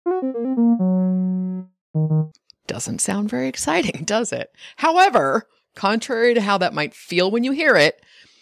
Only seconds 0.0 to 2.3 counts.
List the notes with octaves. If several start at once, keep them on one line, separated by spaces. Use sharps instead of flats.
F4
F#4
C4
A#3
C4
A#3
F#3
D#3
D#3